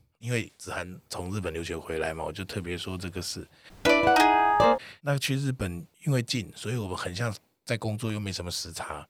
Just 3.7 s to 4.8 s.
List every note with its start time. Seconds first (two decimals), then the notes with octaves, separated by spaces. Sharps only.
3.85 D4 E4 B4 D5
4.03 E4 F#5
4.16 D#4 G#4
4.60 A#3 C5 D5